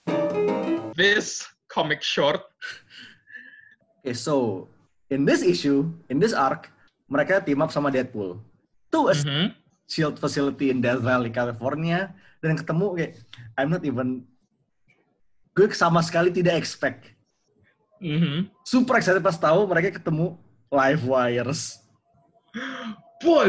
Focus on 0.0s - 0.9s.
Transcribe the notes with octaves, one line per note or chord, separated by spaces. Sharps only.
B1 E3 D#4 A4 C5 D5
F2 G#4
G3 G#3 A#3 C4 D#4
E4 D#5
A2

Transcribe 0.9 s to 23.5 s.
this comic short. Okay, so in this issue, in this arc, mereka team up sama Deadpool. To a Mhm. shield facility in Death Valley, California. Dan ketemu kayak, I'm not even, gue sama sekali tidak expect. Mhm. Super excited pas tahu mereka ketemu live wires. Boy,